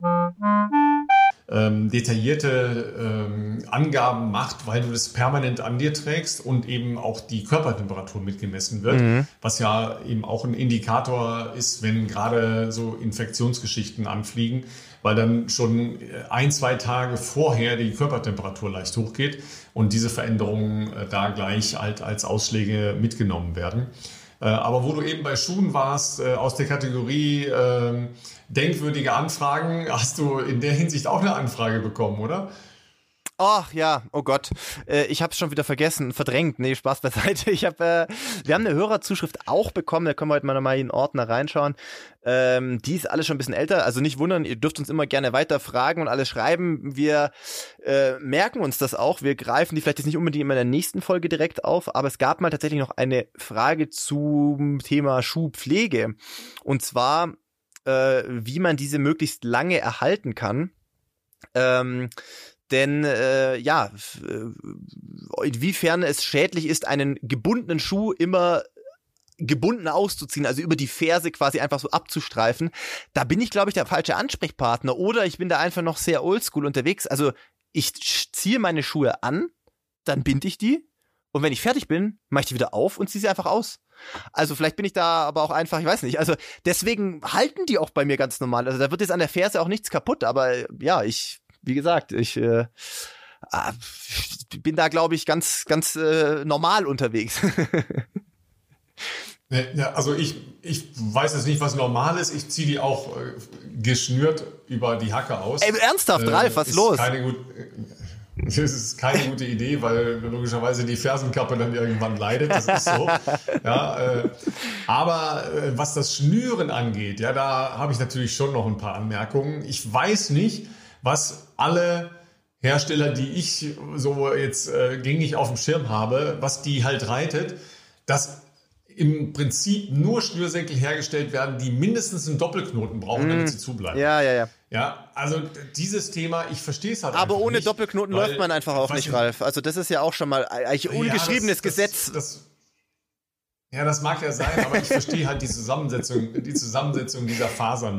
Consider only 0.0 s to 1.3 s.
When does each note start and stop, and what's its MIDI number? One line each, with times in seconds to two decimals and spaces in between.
0.03 0.25 53
0.40 0.63 56
0.72 0.99 62
1.10 1.28 79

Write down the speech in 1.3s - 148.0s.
ähm, detaillierte ähm, Angaben macht, weil du das permanent an dir trägst und eben auch die Körpertemperatur mitgemessen wird, mhm. was ja eben auch ein Indikator ist, wenn gerade so Infektionsgeschichten anfliegen, weil dann schon ein, zwei Tage vorher die Körpertemperatur leicht hochgeht und diese Veränderungen äh, da gleich halt als Ausschläge mitgenommen werden. Äh, aber wo du eben bei Schuhen warst, äh, aus der Kategorie äh, denkwürdige Anfragen, hast du in der Hinsicht auch eine Anfrage bekommen, oder? Ach ja, oh Gott, äh, ich habe es schon wieder vergessen, verdrängt. Nee, Spaß beiseite. Ich habe, äh, wir haben eine Hörerzuschrift auch bekommen. Da können wir heute mal nochmal in den Ordner reinschauen. Ähm, die ist alles schon ein bisschen älter. Also nicht wundern, ihr dürft uns immer gerne weiter fragen und alles schreiben. Wir äh, merken uns das auch. Wir greifen die vielleicht jetzt nicht unbedingt in der nächsten Folge direkt auf, aber es gab mal tatsächlich noch eine Frage zum Thema Schuhpflege und zwar, äh, wie man diese möglichst lange erhalten kann. Ähm, denn äh, ja, äh, inwiefern es schädlich ist, einen gebundenen Schuh immer gebunden auszuziehen, also über die Ferse quasi einfach so abzustreifen, da bin ich, glaube ich, der falsche Ansprechpartner. Oder ich bin da einfach noch sehr oldschool unterwegs. Also ich ziehe meine Schuhe an, dann binde ich die und wenn ich fertig bin, mache ich die wieder auf und ziehe sie einfach aus. Also vielleicht bin ich da aber auch einfach, ich weiß nicht. Also deswegen halten die auch bei mir ganz normal. Also da wird jetzt an der Ferse auch nichts kaputt, aber ja, ich wie gesagt, ich äh, ah, bin da, glaube ich, ganz, ganz äh, normal unterwegs. Ja, also ich, ich weiß jetzt nicht, was normal ist. Ich ziehe die auch äh, geschnürt über die Hacke aus. Ey, ernsthaft, äh, Ralf, was ist los? Keine gut, das ist keine gute Idee, weil logischerweise die Fersenkappe dann irgendwann leidet. Das ist so. ja, äh, aber äh, was das Schnüren angeht, ja, da habe ich natürlich schon noch ein paar Anmerkungen. Ich weiß nicht, was alle Hersteller, die ich so jetzt äh, gängig auf dem Schirm habe, was die halt reitet, dass im Prinzip nur Schnürsenkel hergestellt werden, die mindestens einen Doppelknoten brauchen, mm. damit sie zubleiben. Ja, ja, ja. Ja, also dieses Thema, ich verstehe es halt Aber ohne nicht, Doppelknoten weil, läuft man einfach auch nicht, Ralf. Also das ist ja auch schon mal eigentlich ungeschriebenes ja, das, Gesetz. Das, das, ja, das mag ja sein, aber ich verstehe halt die Zusammensetzung, die Zusammensetzung dieser Fasern